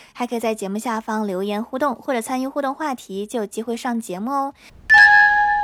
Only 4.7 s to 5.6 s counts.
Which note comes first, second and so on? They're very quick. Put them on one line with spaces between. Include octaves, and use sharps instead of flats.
A6 G#5 G#6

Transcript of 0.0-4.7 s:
还可以在节目下方留言互动，或者参与互动话题，就有机会上节目哦。